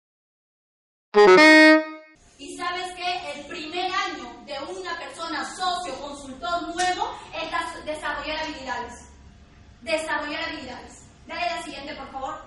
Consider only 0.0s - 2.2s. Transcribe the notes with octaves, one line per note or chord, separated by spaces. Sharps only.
G#3
F#3
D#4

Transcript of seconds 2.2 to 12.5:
Y sabes que el primer año de una persona socio, consultor nuevo, es desarrollar habilidades. Desarrollar habilidades. Dale la siguiente, por favor.